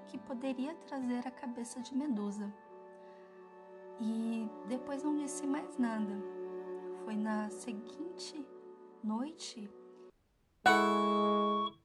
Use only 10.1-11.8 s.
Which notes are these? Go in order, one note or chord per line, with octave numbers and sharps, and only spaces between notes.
G#3 E4 A4 F#5 C#6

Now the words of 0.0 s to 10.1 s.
que poderia trazer a cabeça de Medusa E depois não disse mais nada. Foi na seguinte noite